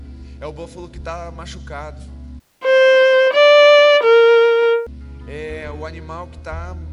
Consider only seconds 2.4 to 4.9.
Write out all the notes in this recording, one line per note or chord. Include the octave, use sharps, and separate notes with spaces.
C5
D5
A#4